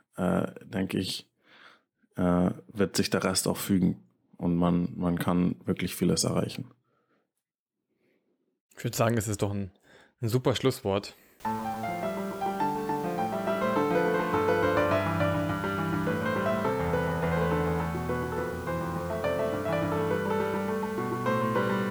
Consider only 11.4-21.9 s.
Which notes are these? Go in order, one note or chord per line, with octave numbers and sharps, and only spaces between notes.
A2 A5
A2
G5
A2
F3 F5
G3 E5
G3
G3
G5
G3
D3 A5
A3
D3 A5
F3
A2 G5
G3 E5
G3 E5
A2 C5
D3 A4
F3 B4
A3
C5
A3
G2 A4
F3 B4
G2 C5
G2 D5
G2 E5
E3
G2 D5
G2
G2
G3
E3
G2
A2 B4
A2 C5
G3
A2 E5
C3 A4
E2
C3 B4
E2
E2 B4
C5
A3 B4
D3 A4
E2
A3 A4
B2
B2 B4
B2
A4
F2 B4
F2
E3 C5
F2
F2
A3 E5
C3 D5
A3 E5
G2
E5
E3 D5
G2
A3 A4
G3 B4
G3
A4
G3
G3
A3
A3
B2
B2
A2 C5
A2
G3 B4
G3